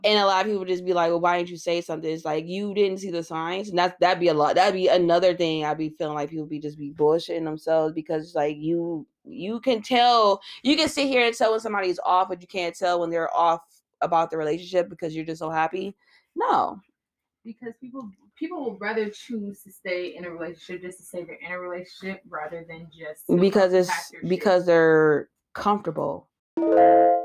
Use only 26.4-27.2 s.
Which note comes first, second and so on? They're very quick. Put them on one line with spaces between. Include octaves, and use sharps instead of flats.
E4 D#5 A4 C5 F5